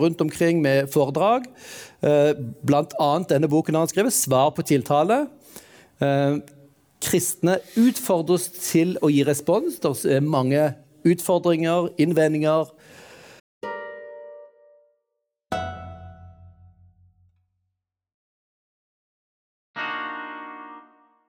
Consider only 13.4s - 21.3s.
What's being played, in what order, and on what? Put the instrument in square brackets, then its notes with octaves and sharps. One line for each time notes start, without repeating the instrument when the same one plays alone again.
[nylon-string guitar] G4 A#4 B4 D5
[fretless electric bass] F#1 F2 [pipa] E5 [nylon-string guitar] F#5
[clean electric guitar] A#3 D4 D#4 F4 F#4